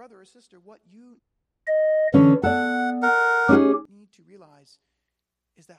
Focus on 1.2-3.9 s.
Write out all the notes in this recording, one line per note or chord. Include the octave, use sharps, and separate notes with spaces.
D#5
D3 E3 C#4
B3 A4 D5 F#5
A#4 F#5
C#4 D#4 G4 G#4